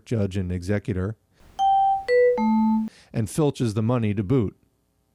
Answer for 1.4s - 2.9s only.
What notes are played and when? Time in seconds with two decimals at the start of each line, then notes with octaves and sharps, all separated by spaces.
1.59 G5
2.08 B4
2.38 A3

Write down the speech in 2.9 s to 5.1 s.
and filches the money to boot.